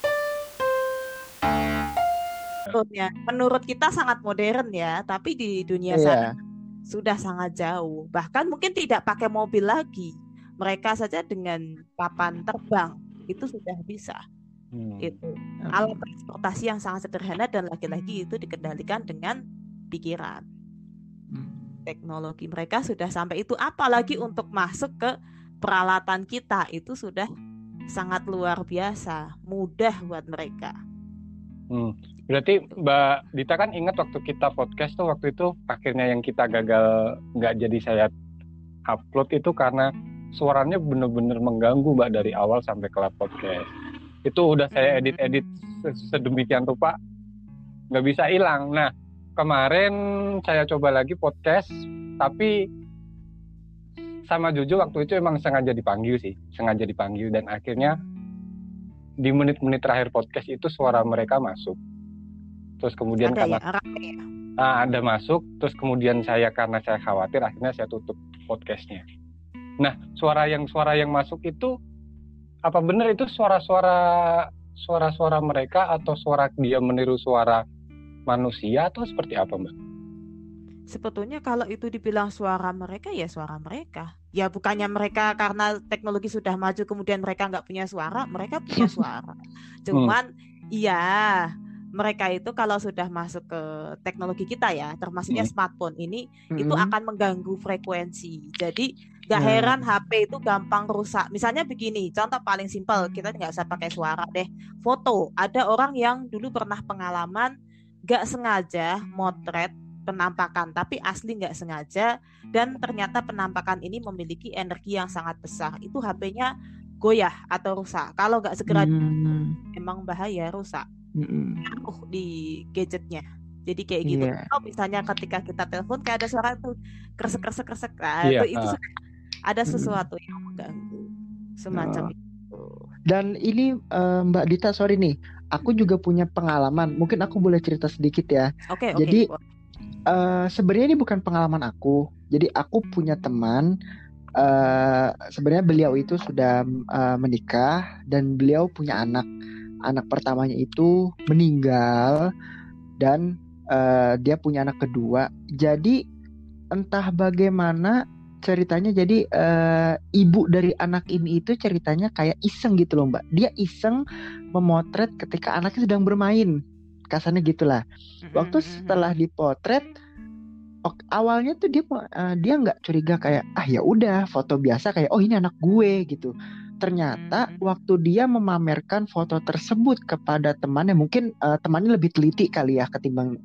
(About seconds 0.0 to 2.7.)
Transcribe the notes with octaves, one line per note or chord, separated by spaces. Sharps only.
D5
C5
D2
F5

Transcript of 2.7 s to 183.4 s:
ya. Menurut kita sangat modern ya tapi di dunia Iya. sana sudah sangat jauh. Bahkan mungkin tidak pakai mobil lagi. Mereka saja dengan papan terbang itu sudah bisa. Hmm. itu. Alat transportasi yang sangat sederhana dan lagi-lagi itu dikendalikan dengan pikiran. Hmm. teknologi mereka sudah sampai itu. Apalagi untuk masuk ke peralatan kita itu sudah sangat luar biasa. Mudah buat mereka. Hmm. Berarti Mbak Dita kan ingat waktu kita podcast tuh waktu itu akhirnya yang kita gagal nggak jadi saya upload itu karena suaranya bener-bener mengganggu Mbak dari awal sampai ke podcast. Itu udah saya edit-edit se- sedemikian rupa nggak bisa hilang. Nah kemarin saya coba lagi podcast tapi sama Jojo waktu itu emang sengaja dipanggil sih, sengaja dipanggil dan akhirnya di menit-menit terakhir podcast itu suara mereka masuk. Terus kemudian ada karena ya rame ya ah, ada masuk, terus kemudian saya karena saya khawatir akhirnya saya tutup podcastnya. Nah, suara yang suara yang masuk itu apa benar itu suara-suara suara-suara mereka atau suara dia meniru suara manusia atau seperti apa, Mbak? Sebetulnya kalau itu dibilang suara mereka ya suara mereka. Ya bukannya mereka karena teknologi sudah maju kemudian mereka nggak punya suara, mereka punya suara. Cuman iya mereka itu kalau sudah masuk ke teknologi kita ya, termasuknya Hmm. smartphone ini itu Mm-mm. akan mengganggu frekuensi. Jadi gak Nah. heran HP itu gampang rusak. Misalnya begini, contoh paling simpel, kita nggak usah pakai suara deh. Foto, ada orang yang dulu pernah pengalaman gak sengaja motret penampakan, tapi asli nggak sengaja dan ternyata penampakan ini memiliki energi yang sangat besar. Itu HP-nya goyah atau rusak. Kalau nggak segera Hmm, memang bahaya rusak ngaruh di gadgetnya. Jadi kayak gitu. Iya. Atau misalnya ketika kita telepon kayak ada suara tuh kresek kresek kresek. Nah, Iya, itu, itu sudah ada sesuatu yang mengganggu semacam Oh. itu. Dan ini eh, Mbak Dita, sorry nih, aku juga punya pengalaman. Mungkin aku boleh cerita sedikit ya. Oke oke. Jadi, Wah, Eh, sebenarnya ini bukan pengalaman aku. Jadi aku punya teman. eh sebenarnya beliau itu sudah eh, menikah dan beliau punya anak. Anak pertamanya itu meninggal dan eh, dia punya anak kedua. Jadi entah bagaimana ceritanya. Jadi eh, ibu dari anak ini itu ceritanya kayak iseng gitu loh mbak. Dia iseng memotret ketika anaknya sedang bermain. Kasarnya gitulah waktu setelah dipotret awalnya tuh dia eh, dia nggak curiga kayak ah ya udah foto biasa kayak oh ini anak gue gitu ternyata Hmm. waktu dia memamerkan foto tersebut kepada temannya mungkin eh, temannya lebih teliti kali ya ketimbang